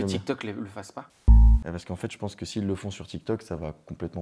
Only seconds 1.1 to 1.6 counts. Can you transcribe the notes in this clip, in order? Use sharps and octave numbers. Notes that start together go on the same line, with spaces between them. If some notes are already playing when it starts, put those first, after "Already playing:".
A1